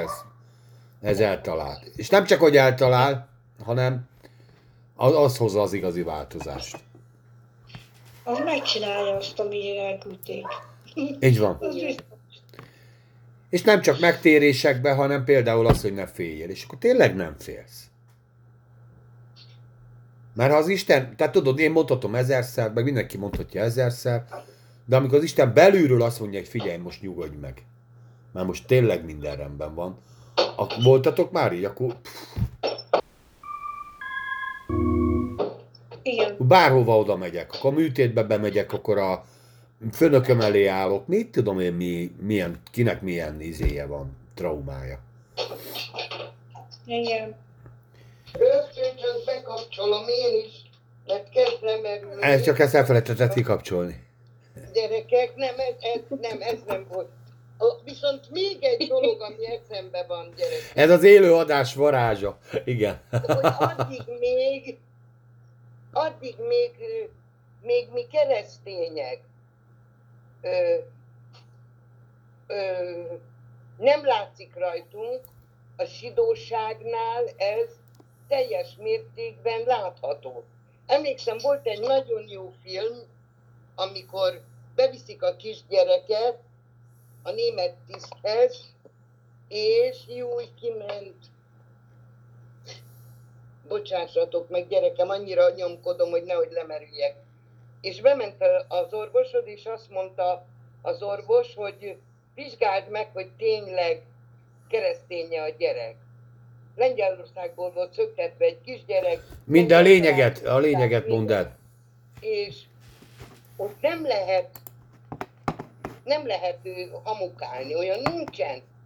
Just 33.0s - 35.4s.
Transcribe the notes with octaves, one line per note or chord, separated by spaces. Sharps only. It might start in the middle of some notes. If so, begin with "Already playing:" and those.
D6
C6 G#6
E2 G#2 B3 D#4 F4 C#6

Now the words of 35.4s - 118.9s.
Igen. bárhova oda megyek, akkor a műtétbe bemegyek, akkor a főnököm elé állok, mit tudom én, mi, milyen, kinek milyen izéje van, traumája. Igen. Csak bekapcsolom én is, mert kezd nem merülni. Ez csak ezt elfelejtetted kikapcsolni. Gyerekek, nem, ez, ez, nem, ez nem volt. Viszont még egy dolog, ami eszembe van, gyerek, Ez az élő adás varázsa. Igen. hogy addig még, addig még, még mi keresztények ö, ö, nem látszik rajtunk, a sidóságnál ez teljes mértékben látható. Emlékszem, volt egy nagyon jó film, amikor beviszik a kisgyereket a német tiszthez, és jó, kiment. Bocsássatok meg, gyerekem, annyira nyomkodom, hogy nehogy lemerüljek. És bement az orvosod, és azt mondta az orvos, hogy vizsgáld meg, hogy tényleg kereszténye a gyerek. Lengyelországból volt szöktetve egy kisgyerek. Minden a lényeget, a lényeget mondd el. És ott nem lehet, nem lehet hamukálni, olyan nincsen,